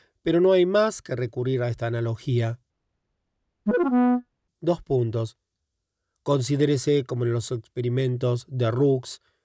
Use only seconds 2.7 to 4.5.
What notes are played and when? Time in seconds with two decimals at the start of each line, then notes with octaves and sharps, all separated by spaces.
3.66 G#3
3.72 B4
3.78 F4
3.84 C#4
3.90 B3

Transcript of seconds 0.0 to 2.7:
Pero no hay más que recurrir a esta analogía.